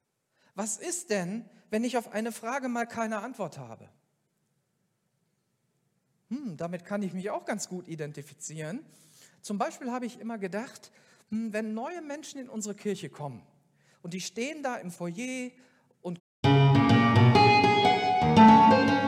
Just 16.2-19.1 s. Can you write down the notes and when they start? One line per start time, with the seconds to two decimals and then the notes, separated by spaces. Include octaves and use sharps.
16.44 C#3
16.75 A#2
16.89 A#2
17.16 B2
17.35 G#4
17.64 G#4
17.85 F#5
18.21 D#2
18.37 A3
18.48 C#4
18.71 C5
18.88 C#4